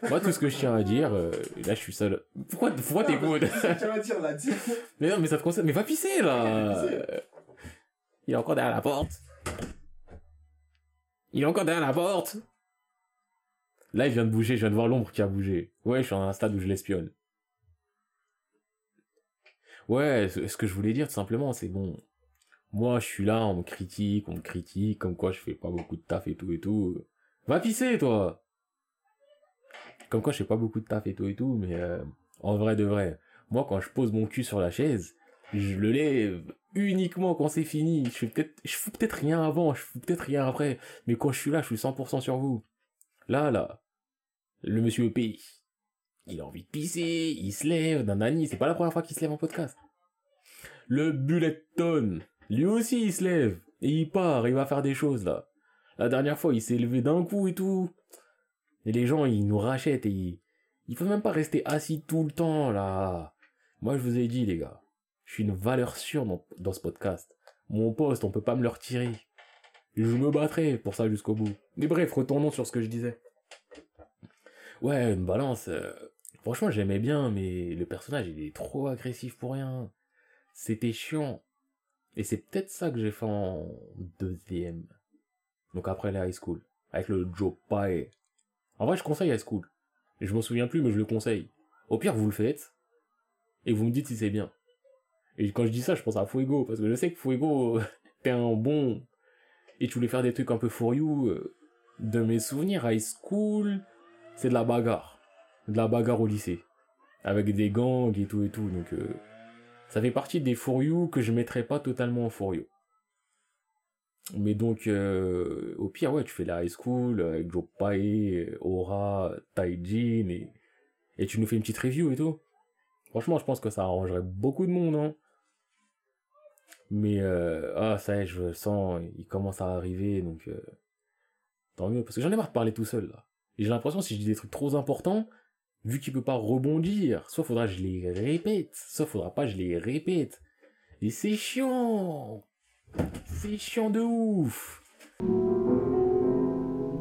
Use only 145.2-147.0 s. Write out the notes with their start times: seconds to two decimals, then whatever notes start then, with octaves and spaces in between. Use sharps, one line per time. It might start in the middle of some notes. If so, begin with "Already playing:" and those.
Already playing: A2 F#3 A#3
145.28 E4 F#4
145.47 F4 G4
145.65 E2 B2 G3 C4 F4 G4
145.93 F#4 G#4
146.22 C3 E3 G#3 C4
146.78 C#3 E3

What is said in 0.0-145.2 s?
moi, tout ce que je tiens à dire, euh, là, je suis seul. Pourquoi, pourquoi? Tu vas dire, là, dis. mais non, mais ça te concerne. Mais va pisser, là! Euh, Il est encore derrière la porte. Il est encore derrière la porte. Là, il vient de bouger, je viens de voir l'ombre qui a bougé. Ouais, je suis à un stade où je l'espionne. Ouais, ce que je voulais dire, tout simplement, c'est bon. Moi, je suis là, on me critique, on me critique, comme quoi je fais pas beaucoup de taf et tout et tout. Va pisser, toi! Comme quoi je fais pas beaucoup de taf et tout et tout, mais euh, en vrai de vrai, moi, quand je pose mon cul sur la chaise, je le lève uniquement quand c'est fini. Je fais peut-être, je fous peut-être rien avant, je fous peut-être rien après, mais quand je suis là, je suis 100% sur vous. Là, là, le monsieur EP, il a envie de pisser, il se lève, nanani, c'est pas la première fois qu'il se lève en podcast. Le Bulletton, lui aussi il se lève, et il part, il va faire des choses là. La dernière fois, il s'est levé d'un coup et tout. Et les gens, ils nous rachètent et ils, il faut même pas rester assis tout le temps là. Moi, je vous ai dit, les gars, je suis une valeur sûre dans, dans ce podcast. Mon poste, on peut pas me le retirer. Je me battrai pour ça jusqu'au bout. Mais bref, retournons sur ce que je disais. Ouais, une balance. euh, franchement, j'aimais bien, mais le personnage, il est trop agressif pour rien. C'était chiant. Et c'est peut-être ça que j'ai fait en deuxième. Donc après les high school. Avec le Joe Pie. En vrai, je conseille high school. Je m'en souviens plus, mais je le conseille. Au pire, vous le faites. Et vous me dites si c'est bien. Et quand je dis ça, je pense à Fuego. Parce que je sais que Fuego, t'es un bon... Et tu voulais faire des trucs un peu for you. euh, De mes souvenirs, high school, c'est de la bagarre. De la bagarre au lycée. Avec des gangs et tout et tout. Donc, euh, ça fait partie des you que je mettrais pas totalement en you. Mais donc, euh, au pire, ouais, tu fais la high school euh, avec Joe Pae, Aura, Taijin et, et tu nous fais une petite review et tout. Franchement, je pense que ça arrangerait beaucoup de monde, hein. Mais, euh, ah, ça y est, je sens, il commence à arriver, donc, euh, tant mieux, parce que j'en ai marre de parler tout seul, là. Et j'ai l'impression, si je dis des trucs trop importants, vu qu'il peut pas rebondir, soit faudra que je les répète, soit faudra pas que je les répète. Et c'est chiant! C'est chiant de ouf!